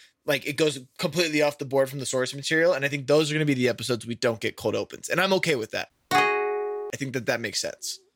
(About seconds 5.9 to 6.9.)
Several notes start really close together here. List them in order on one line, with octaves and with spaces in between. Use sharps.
F#4 G#4 D#5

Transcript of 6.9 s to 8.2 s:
I think that that makes sense.